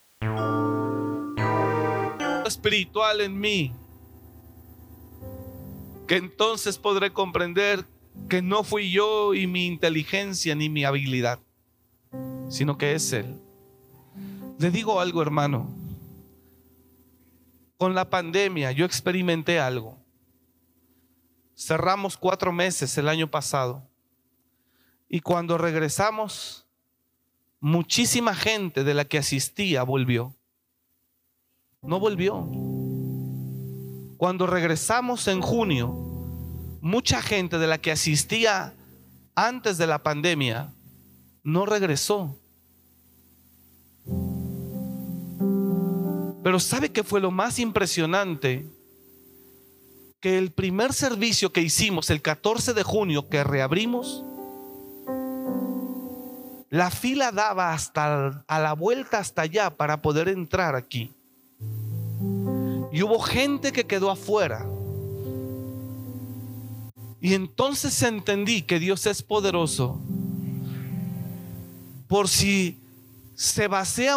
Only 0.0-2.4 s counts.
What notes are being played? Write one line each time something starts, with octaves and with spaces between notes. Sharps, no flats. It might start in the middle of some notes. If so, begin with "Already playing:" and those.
A2
C3 D4 F4 C#5
A2 D#3 D#4 G4 A4 B4 B5
E3 D4 F4 C5 F#5 G6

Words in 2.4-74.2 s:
espiritual en mí, que entonces podré comprender que no fui yo y mi inteligencia ni mi habilidad, sino que es Él. Le digo algo, hermano. Con la pandemia yo experimenté algo. Cerramos cuatro meses el año pasado y cuando regresamos, muchísima gente de la que asistía volvió no volvió. Cuando regresamos en junio, mucha gente de la que asistía antes de la pandemia no regresó. Pero ¿sabe qué fue lo más impresionante? Que el primer servicio que hicimos, el 14 de junio, que reabrimos, la fila daba hasta a la vuelta hasta allá para poder entrar aquí. Y hubo gente que quedó afuera. Y entonces entendí que Dios es poderoso. Por si se vacía